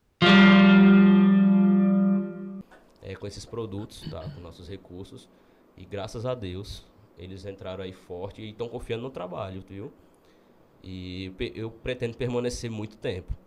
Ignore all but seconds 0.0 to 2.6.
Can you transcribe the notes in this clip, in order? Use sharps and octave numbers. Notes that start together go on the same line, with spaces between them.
F3 G3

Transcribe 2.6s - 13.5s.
é, com esses produtos, tá? Com nossos recursos. E graças a Deus, eles entraram aí forte e estão confiando no trabalho, viu? E eu pretendo permanecer muito tempo.